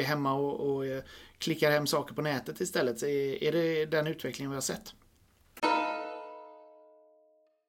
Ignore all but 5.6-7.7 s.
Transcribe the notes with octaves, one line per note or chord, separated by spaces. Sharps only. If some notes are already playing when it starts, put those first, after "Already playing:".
D#4 A4 B4 F5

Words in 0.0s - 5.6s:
vi hemma och, och eh, klickar hem saker på nätet istället. Är, är det den utvecklingen vi har sett?